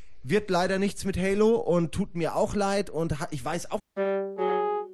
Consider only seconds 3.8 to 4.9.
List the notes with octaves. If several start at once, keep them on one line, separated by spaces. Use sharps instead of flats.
G3
F#3 G#4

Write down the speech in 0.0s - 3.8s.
wird leider nichts mit Halo und tut mir auch leid und hat, ich weiß auch